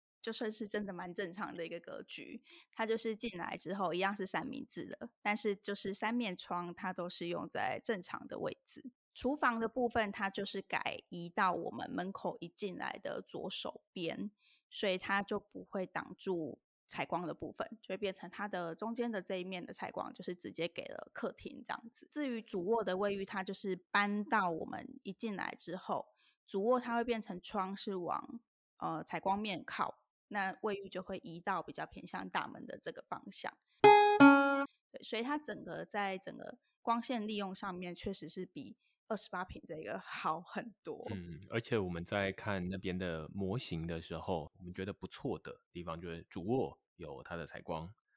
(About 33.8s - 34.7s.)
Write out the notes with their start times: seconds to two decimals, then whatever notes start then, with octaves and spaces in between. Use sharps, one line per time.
33.84 G#4
34.20 C#4